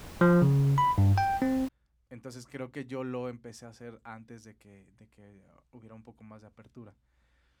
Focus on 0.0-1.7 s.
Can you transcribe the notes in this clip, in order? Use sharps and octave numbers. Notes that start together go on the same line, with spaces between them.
F3
C#3
B5
G2
G5
C4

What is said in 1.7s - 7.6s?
Entonces creo que yo lo empecé a hacer antes de que, de que hubiera un poco más de apertura.